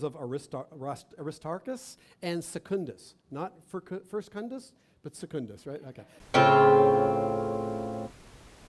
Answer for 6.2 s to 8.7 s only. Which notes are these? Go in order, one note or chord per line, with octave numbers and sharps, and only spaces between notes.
A2 C#3 C4 F4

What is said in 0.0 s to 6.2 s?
of Aristar- Aristarchus and Secundus. Not First Secundus, but Secundus, right? Okay.